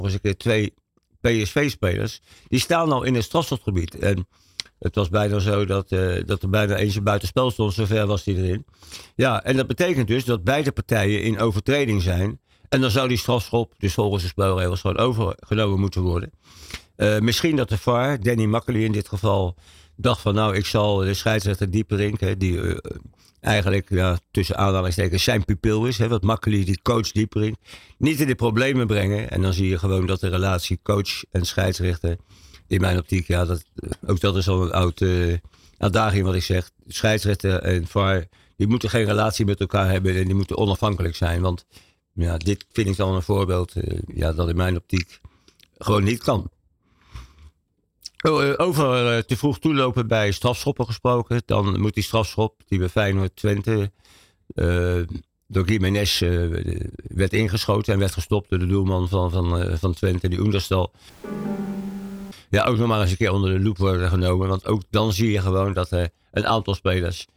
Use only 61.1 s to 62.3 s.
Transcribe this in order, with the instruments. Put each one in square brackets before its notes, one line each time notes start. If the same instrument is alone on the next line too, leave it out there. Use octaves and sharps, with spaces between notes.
[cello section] D#3 F#3 B3 D4 [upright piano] G#3
[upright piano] G3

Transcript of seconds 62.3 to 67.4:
Ja, ook nog maar eens een keer onder de loep worden genomen. Want ook dan zie je gewoon dat er een aantal spelers